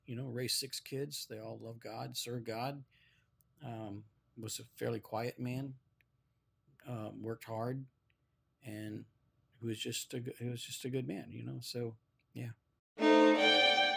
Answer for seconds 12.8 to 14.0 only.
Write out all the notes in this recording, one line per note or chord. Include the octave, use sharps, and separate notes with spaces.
A3 D#4 C5
D5 F#5 G5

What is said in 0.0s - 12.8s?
You know, raised six kids. They all love God, serve God. Um, was a fairly quiet man. Um, worked hard, and who was just a who was just a good man. You know, so yeah.